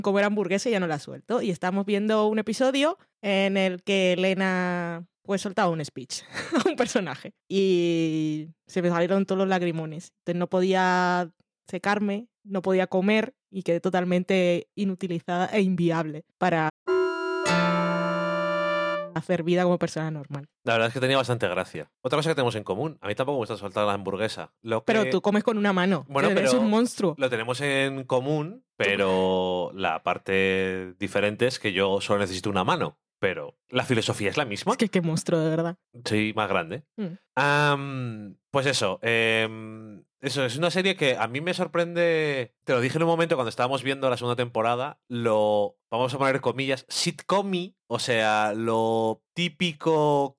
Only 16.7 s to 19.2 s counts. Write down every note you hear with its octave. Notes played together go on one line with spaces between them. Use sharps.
E4 F#4 F6
F3 A4 D5 E5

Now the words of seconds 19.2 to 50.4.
hacer vida como persona normal. La verdad es que tenía bastante gracia. Otra cosa que tenemos en común. A mí tampoco me gusta soltar la hamburguesa. Lo que Pero tú comes con una mano. Bueno, Eres pero- un monstruo. Lo tenemos en común, pero la parte diferente es que yo solo necesito una mano. Pero la filosofía es la misma. Es que qué monstruo, de verdad. Sí, más grande. Mm. Pues eso, em, eso es una serie que a mí me sorprende. Te lo dije en un momento cuando estábamos viendo la segunda temporada. Lo vamos a poner comillas, sitcomy, o sea, lo típico